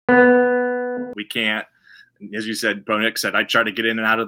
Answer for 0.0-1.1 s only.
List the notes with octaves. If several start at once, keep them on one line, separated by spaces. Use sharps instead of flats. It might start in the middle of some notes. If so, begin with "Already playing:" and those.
B3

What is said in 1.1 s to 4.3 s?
we can't. And as you said, Bo Nix said, I try to get in and out of